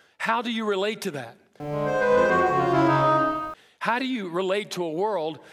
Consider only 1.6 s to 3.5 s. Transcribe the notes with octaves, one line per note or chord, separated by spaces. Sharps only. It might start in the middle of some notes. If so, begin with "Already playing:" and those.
Already playing: D3
G#3
C5
G#3
B4
F2 C5
F2 F#4
C#3 F#4
F4
C#3
E4
C#3 D#4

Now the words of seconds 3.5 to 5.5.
How do you relate to a world